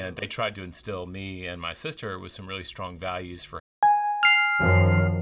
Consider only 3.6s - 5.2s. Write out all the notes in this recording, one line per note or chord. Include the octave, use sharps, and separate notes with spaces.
G#5
F6 C7
F#2 D#3 F3